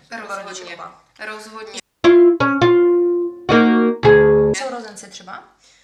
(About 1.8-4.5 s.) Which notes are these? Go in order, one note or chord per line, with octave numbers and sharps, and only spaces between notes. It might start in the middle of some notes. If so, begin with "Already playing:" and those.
E4 F4
C#4
F4
A#3 D#4 F#4
D2 G#4